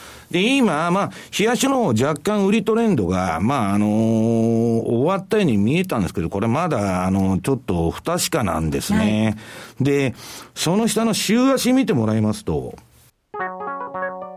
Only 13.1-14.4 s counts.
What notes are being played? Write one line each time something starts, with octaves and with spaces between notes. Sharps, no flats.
G#4
F#3 F#4
G#4
C#4
B4
F#3
C#5
D5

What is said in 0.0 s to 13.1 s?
で、今、まあ、冷やしの方若干売りトレンドが、まあ、あのー終わったように見えたんですけど、これまだ、あの、ちょっと不確かなんですね。で、その下の週足見てもらいますと、